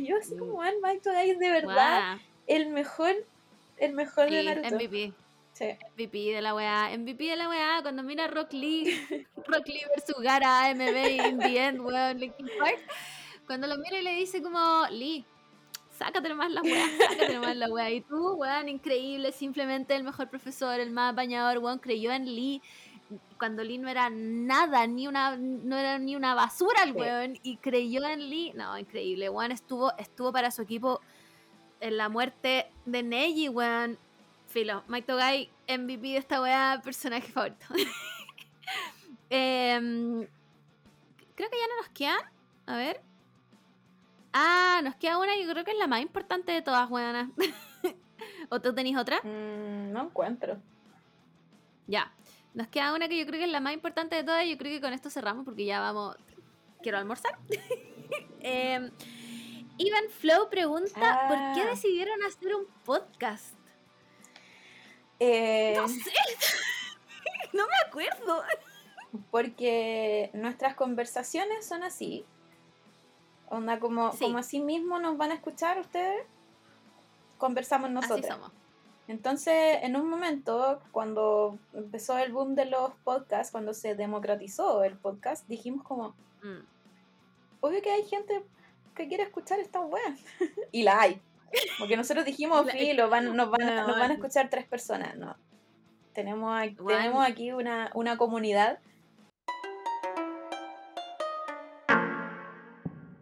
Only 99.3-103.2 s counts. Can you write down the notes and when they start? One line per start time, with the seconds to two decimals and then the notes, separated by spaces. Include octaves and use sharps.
99.48 B5
99.64 G4
99.86 A#5
100.03 F#3
100.17 E4
100.52 G5
100.97 F5
101.20 D#5
101.48 D4
101.89 F3 A3 A#3 C#4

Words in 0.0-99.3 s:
Y yo así Mm. como, man, Maito Gai es de verdad el mejor, el mejor de Sí, Naruto. MVP. Sí. MVP de la weá, MVP de la weá, cuando mira Rock Lee, Rock Lee versus Gara, AMB in the end, weón, Linkin Park, cuando lo mira y le dice como, Lee, sácate nomás la weá, sácate nomás la weá, y tú, weón, increíble, simplemente el mejor profesor, el más bañador, weón, creyó en Lee, cuando Lee no era nada, ni una, no era ni una basura el Sí. weón, y creyó en Lee, no, increíble, weón, estuvo, estuvo para su equipo en la muerte de Neji, weón, Filo, Mike Togai, MVP de esta weá, personaje favorito. Em, creo que ya no nos quedan. A ver. Ah, nos queda una que creo que es la más importante de todas, weonas. ¿O tú tenéis otra? Mm, no encuentro. Ya. Nos queda una que yo creo que es la más importante de todas. y Yo creo que con esto cerramos porque ya vamos. Quiero almorzar. Em, Ivan Flow pregunta: ¿Por qué Ah. decidieron hacer un podcast? Eh, No sé. no me acuerdo. porque nuestras conversaciones son así. Onda, como, Sí. como así mismo nos van a escuchar ustedes, conversamos Así nosotros. somos. Entonces, en un momento, cuando empezó el boom de los podcasts, cuando se democratizó el podcast, dijimos como, Mm. obvio que hay gente que quiere escuchar esta web. y la hay. Porque nosotros dijimos, filo, van, nos, van a, nos van a escuchar tres personas. No. Tenemos, aquí- tenemos aquí una, una comunidad.